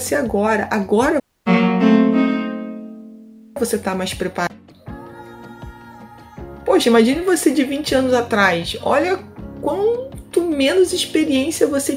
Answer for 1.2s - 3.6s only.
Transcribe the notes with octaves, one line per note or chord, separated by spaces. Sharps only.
F#3 A#3
A3 C4
C4 D#4